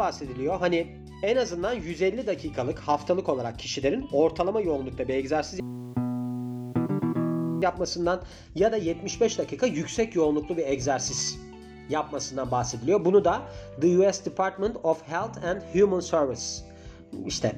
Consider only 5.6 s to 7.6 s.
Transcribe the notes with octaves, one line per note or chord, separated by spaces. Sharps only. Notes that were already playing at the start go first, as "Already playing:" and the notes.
Already playing: B2
B2
B2 E3
D3 G3
B2 E3
B2 E3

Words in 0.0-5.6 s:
bahsediliyor. Hani en azından 150 dakikalık haftalık olarak kişilerin ortalama yoğunlukta bir egzersiz